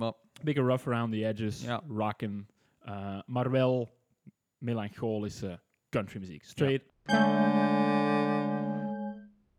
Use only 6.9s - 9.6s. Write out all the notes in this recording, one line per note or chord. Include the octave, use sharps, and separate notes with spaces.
D3 G#3 A3 C#5 G#5 G6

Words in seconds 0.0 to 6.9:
maar... beetje rough around the edges, Ja. rockin', eh, maar wel melancholische countrymuziek. Straight